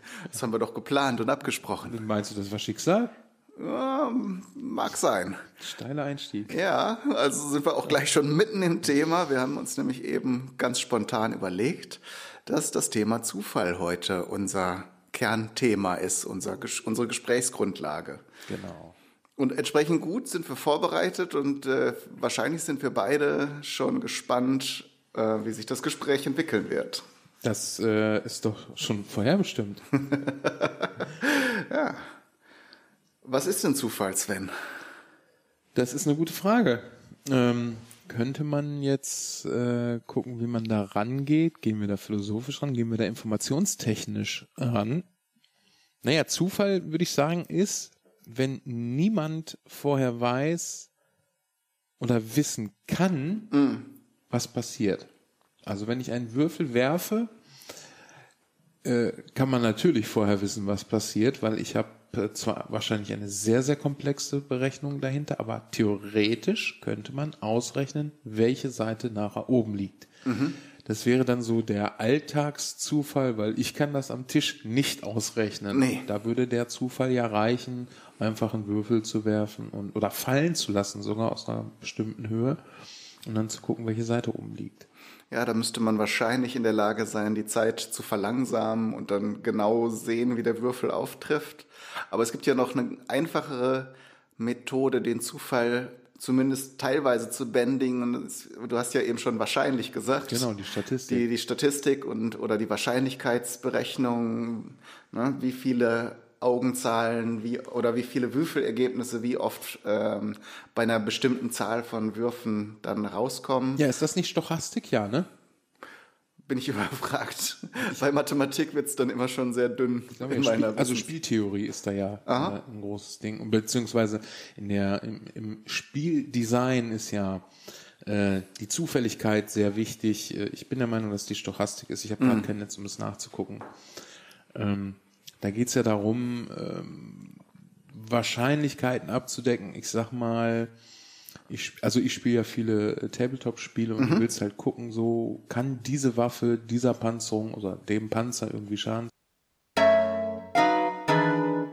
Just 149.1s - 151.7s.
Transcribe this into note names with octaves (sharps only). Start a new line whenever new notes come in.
F#2 A3 C#5 E5
F#3 D#4 B4 F5
D#3 E3 D4 G#4 B4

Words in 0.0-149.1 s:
das haben wir doch geplant und abgesprochen. Meinst du, das war Schicksal? Ja, mag sein. Steiler Einstieg. Ja, also sind wir auch gleich schon mitten im Thema. Wir haben uns nämlich eben ganz spontan überlegt, dass das Thema Zufall heute unser Kernthema ist, unser, unsere Gesprächsgrundlage. Genau. Und entsprechend gut sind wir vorbereitet und äh, wahrscheinlich sind wir beide schon gespannt, äh, wie sich das Gespräch entwickeln wird. Das äh, ist doch schon vorherbestimmt. ja. Was ist denn Zufall, Sven? Das ist eine gute Frage. Ähm, könnte man jetzt äh, gucken, wie man da rangeht? Gehen wir da philosophisch ran? Gehen wir da informationstechnisch ran? Naja, Zufall, würde ich sagen, ist, wenn niemand vorher weiß oder wissen kann, mm. was passiert. Also wenn ich einen Würfel werfe, äh, kann man natürlich vorher wissen, was passiert, weil ich habe zwar wahrscheinlich eine sehr, sehr komplexe Berechnung dahinter, aber theoretisch könnte man ausrechnen, welche Seite nachher oben liegt. Mhm. Das wäre dann so der Alltagszufall, weil ich kann das am Tisch nicht ausrechnen. Nee. Da würde der Zufall ja reichen, einfach einen Würfel zu werfen und oder fallen zu lassen, sogar aus einer bestimmten Höhe und dann zu gucken, welche Seite oben liegt. Ja, da müsste man wahrscheinlich in der Lage sein, die Zeit zu verlangsamen und dann genau sehen, wie der Würfel auftrifft. Aber es gibt ja noch eine einfachere Methode, den Zufall zumindest teilweise zu bändigen. du hast ja eben schon wahrscheinlich gesagt. Genau, die Statistik. Die, die Statistik und oder die Wahrscheinlichkeitsberechnung, ne, wie viele Augenzahlen wie, oder wie viele Würfelergebnisse wie oft ähm, bei einer bestimmten Zahl von Würfen dann rauskommen. Ja, ist das nicht Stochastik? Ja, ne? Bin ich überfragt. Bei Mathematik wird's dann immer schon sehr dünn glaube, in meiner Spiel, Also Spieltheorie ist da ja Aha. ein großes Ding. Beziehungsweise in der, im, im Spieldesign ist ja äh, die Zufälligkeit sehr wichtig. Äh, ich bin der Meinung, dass die Stochastik ist. Ich habe gerade mhm. kein Netz, um es nachzugucken. Ähm, da geht's ja darum, ähm, Wahrscheinlichkeiten abzudecken. Ich sag mal, ich, also ich spiele ja viele äh, Tabletop-Spiele und mhm. du willst halt gucken, so kann diese Waffe dieser Panzerung oder dem Panzer irgendwie Schaden